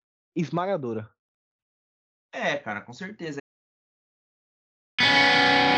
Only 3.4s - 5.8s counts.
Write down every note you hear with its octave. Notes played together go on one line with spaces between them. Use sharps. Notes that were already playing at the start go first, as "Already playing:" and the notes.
B3 C#4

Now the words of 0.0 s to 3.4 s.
esmagadora. É, cara, com certeza.